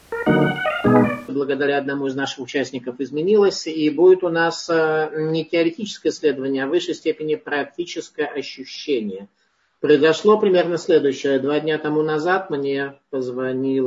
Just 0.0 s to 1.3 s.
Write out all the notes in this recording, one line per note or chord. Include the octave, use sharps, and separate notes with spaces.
A#4
D3 F#3 A#3 D#4 F#5
F#5
F#5
D#5
F5
B2 G#3 B3 D#4 G#4
B4
D5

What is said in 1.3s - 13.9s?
благодаря одному из наших участников изменилась. И будет у нас э, не теоретическое исследование, а в высшей степени практическое ощущение. Произошло примерно следующее. Два дня тому назад мне позвонил